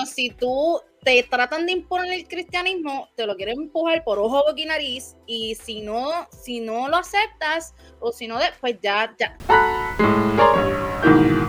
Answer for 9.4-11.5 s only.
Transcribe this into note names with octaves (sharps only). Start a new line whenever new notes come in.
F#4 A4 A#5 B5 F#6 B6
A2 G#3
G#4 A#4 C#5 D5 A#5 C6
A1 G2 C#5
G#2 B2 D#3 E3 A#3 G6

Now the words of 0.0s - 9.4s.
si tú te tratan de imponer el cristianismo, te lo quieren empujar por ojo, boca y nariz, y si no, si no lo aceptas, o si no, pues ya, ya